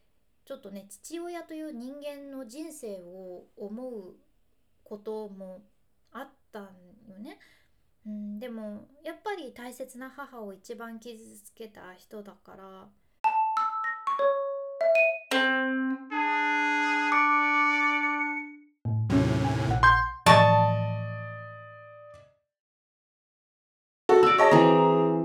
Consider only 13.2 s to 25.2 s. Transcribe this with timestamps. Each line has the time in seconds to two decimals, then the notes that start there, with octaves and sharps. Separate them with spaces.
13.24 A5
13.57 E6
13.84 A#6
14.07 C#6
14.19 C#5
14.81 E5
14.95 D#7
15.31 C4
16.12 D4 G#4
17.12 D5 D6 C#7
18.85 A2
19.10 D#2 A2 C3 F#3 C#4
19.45 G#5
19.68 A#1 F#5
19.83 C6 G6
20.26 A2 E3 F3 D5 D#5 A5 C#6
24.09 F#4 A4
24.23 F#4 D5 E6 D7
24.38 G#4 C#5 D#5 A5
24.51 E3 C4 A#5